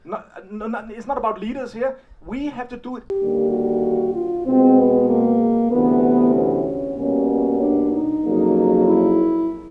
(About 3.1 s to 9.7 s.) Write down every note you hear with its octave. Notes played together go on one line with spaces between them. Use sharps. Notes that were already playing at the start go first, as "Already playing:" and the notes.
Already playing: G4
D#2 D3 G3 A#3
F#4
F4
B2 G#3 C4
B3
A#3
D2 C3 E3 B3
C#4
B2 G3 A#3 C#4
D4
D#4
F2 C#3 F#3 A#3
E4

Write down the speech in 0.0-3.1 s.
Not, not, it's not about leaders here. We have to do it.